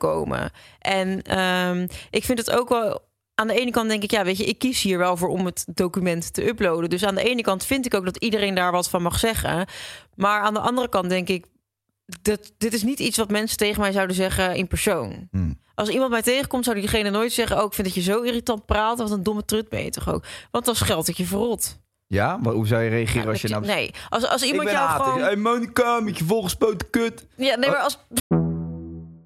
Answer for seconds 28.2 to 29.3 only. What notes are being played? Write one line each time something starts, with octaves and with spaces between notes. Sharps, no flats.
E2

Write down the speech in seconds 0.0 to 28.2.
komen. En ehm, ik vind het ook wel. Aan de ene kant denk ik, ja, weet je, ik kies hier wel voor om het document te uploaden. Dus aan de ene kant vind ik ook dat iedereen daar wat van mag zeggen. Maar aan de andere kant denk ik, dat, dit is niet iets wat mensen tegen mij zouden zeggen in persoon. Hmm. Als iemand mij tegenkomt, zou diegene nooit zeggen: Oh, ik vind dat je zo irritant praat. Wat een domme trut ben je toch ook? Want dan scheldt ik je verrot. Ja, maar hoe zou je reageren als je Dat nou... Nee, als, als iemand jou haat. gewoon. Hey Monica, met je volgespoten kut. Ja, nee, maar als.